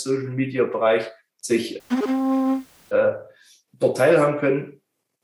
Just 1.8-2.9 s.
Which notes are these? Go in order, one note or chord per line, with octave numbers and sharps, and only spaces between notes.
B3
C4
G#4
C4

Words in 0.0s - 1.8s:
Social-Media-Bereich sich